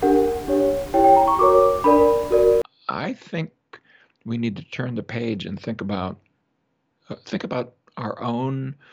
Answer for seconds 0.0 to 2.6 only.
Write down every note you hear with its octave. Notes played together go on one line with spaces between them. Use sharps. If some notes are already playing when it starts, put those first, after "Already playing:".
D4 G4 A#4 F#5
D4 G4 C#5
E4 G4 C#5 G5
G5
A#5
C#6
F#4 A#4 C#5 D6
D4 A#4 D5 B5
F#4 A#4 D5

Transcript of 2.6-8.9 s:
I think we need to turn the page and think about uh, think about our own